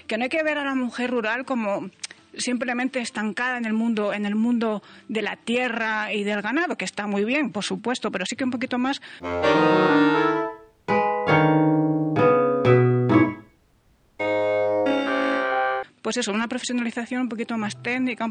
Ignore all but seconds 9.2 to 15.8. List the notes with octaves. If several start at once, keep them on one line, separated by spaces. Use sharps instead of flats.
F2
D#3 G3 C#4 D4
A2 F3 B3 D#4
F#3
D4
E4 A4
G#3 B4
D3 D#3 C#5 F5
C#3 B3
B2 E5
G#2 E4 C#5
G#2 D#4
C#4
C3
G4